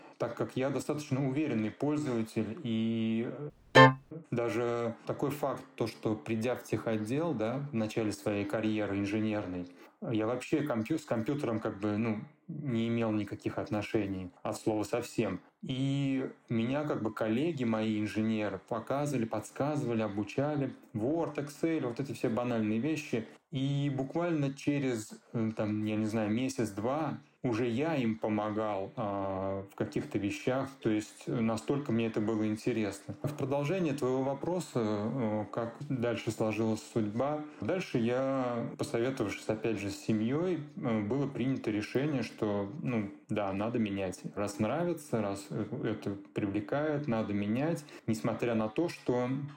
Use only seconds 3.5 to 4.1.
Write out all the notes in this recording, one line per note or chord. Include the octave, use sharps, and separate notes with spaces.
C3 A4 C5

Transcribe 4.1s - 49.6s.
даже такой факт, то, что придя в техотдел, да, в начале своей карьеры инженерной, я вообще с компьютером как бы, ну, не имел никаких отношений от слова совсем. И меня как бы коллеги, мои инженеры, показывали, подсказывали, обучали. Word, Excel, вот эти все банальные вещи. И буквально через, э, там, я не знаю, месяц-два уже я им помогал а, в каких-то вещах, то есть настолько мне это было интересно. В продолжение твоего вопроса, э, как дальше сложилась судьба, дальше я, посоветовавшись опять же с семьей, э, было принято решение, что, ну, да, надо менять. Раз нравится, раз это привлекает, надо менять, несмотря на то, что